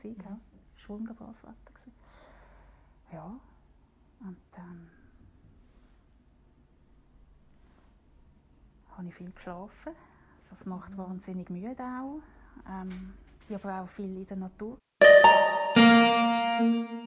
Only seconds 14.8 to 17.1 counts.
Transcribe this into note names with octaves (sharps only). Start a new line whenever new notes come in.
D5 D#5
A#5
A#3